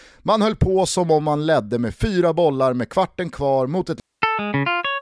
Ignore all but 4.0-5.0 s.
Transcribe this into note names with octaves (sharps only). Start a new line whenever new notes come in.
A4
G#3
C#3
F4
C#5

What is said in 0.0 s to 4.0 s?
Man höll på som om man ledde med fyra bollar med kvarten kvar mot ett